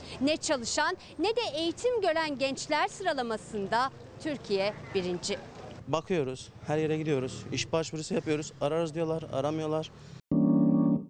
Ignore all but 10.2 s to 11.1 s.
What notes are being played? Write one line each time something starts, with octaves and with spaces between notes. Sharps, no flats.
E3 G3 A#3 C#4 D4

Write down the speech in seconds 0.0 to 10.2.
Ne çalışan ne de eğitim gören gençler sıralamasında Türkiye birinci. Bakıyoruz, her yere gidiyoruz. İş başvurusu yapıyoruz. Ararız diyorlar, aramıyorlar.